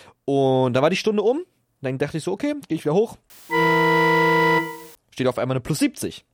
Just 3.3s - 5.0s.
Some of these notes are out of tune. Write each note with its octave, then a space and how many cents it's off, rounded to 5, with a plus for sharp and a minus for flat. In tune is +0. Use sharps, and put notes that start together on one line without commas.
E3 +0 A#4 +0 B5 +0